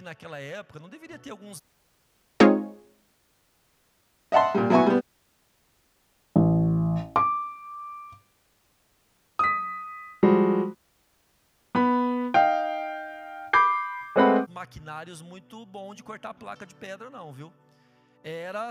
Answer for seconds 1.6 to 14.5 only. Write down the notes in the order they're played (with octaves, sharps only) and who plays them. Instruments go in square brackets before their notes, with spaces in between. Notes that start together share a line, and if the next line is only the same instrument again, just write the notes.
[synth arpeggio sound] G#3 C4 D#4 F4 G#4 C#5
[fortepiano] D#5 E5 F#5 A5 C6
A#2 G3
F#3 B3 E4 F#4 G#5 C#6
G3 B3
[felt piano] A1
D6
[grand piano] D#6 B6
F3 G3 G#3 F#4
[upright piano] B3 B5
D#4 F5 G5
B5 D6 G6 C7
G#3 A3 C4 B4 F#5 B5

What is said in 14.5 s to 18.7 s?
maquinários muito bons de cortar placa de pedra, não, viu? Era